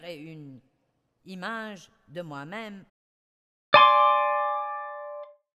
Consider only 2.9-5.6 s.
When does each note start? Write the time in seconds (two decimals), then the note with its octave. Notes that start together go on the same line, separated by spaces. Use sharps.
3.74 D5 G#5 C6 D6